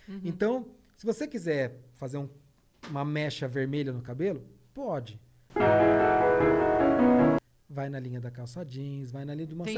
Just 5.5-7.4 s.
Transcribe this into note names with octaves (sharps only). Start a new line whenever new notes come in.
G#4
G#2 E3 D#4 F#4
E4 G#4
F#4 A4
G#4 B4
D#2 D#3 E4 G#4
D#4 F#4
C#4 E4
B3 D#4
D#3 C#4 E4